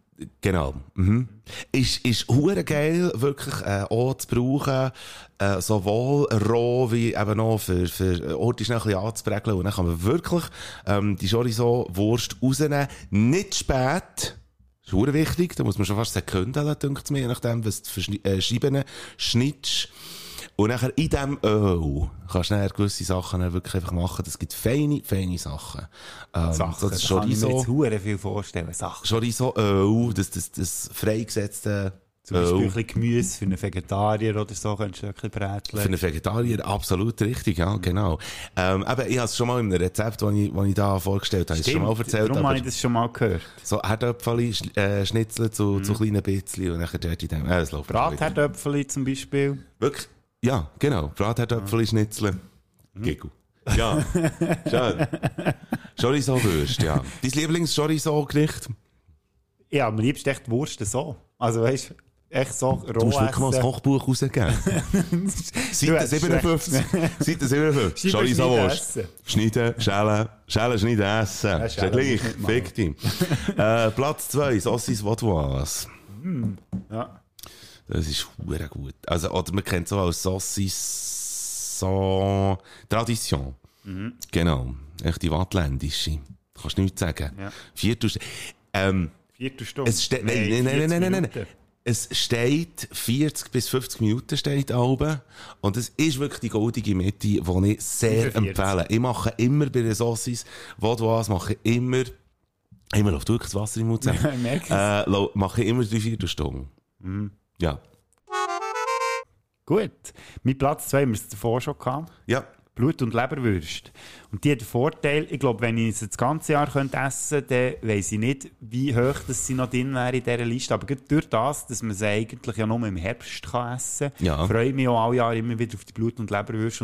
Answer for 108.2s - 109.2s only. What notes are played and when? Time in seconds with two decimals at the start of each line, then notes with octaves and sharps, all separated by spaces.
108.30 F#4 G#4
108.47 F4 G4
108.60 G4 A4
108.73 A4 B4
108.86 A#4 C5
108.99 A#4 C5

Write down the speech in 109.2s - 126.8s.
Gut. Mit Platz 2 haben wir es davor schon gehabt. Ja. Blut- und Leberwürste. Und die hat den Vorteil, ich glaube, wenn ich sie das ganze Jahr könnte essen könnte, dann weiss ich nicht, wie hoch das sie noch drin wäre in dieser Liste. Aber durch das, dass man sie eigentlich ja nur im Herbst kann essen kann, Ja. freue ich mich auch alle Jahre immer wieder auf die Blut- und Leberwürste.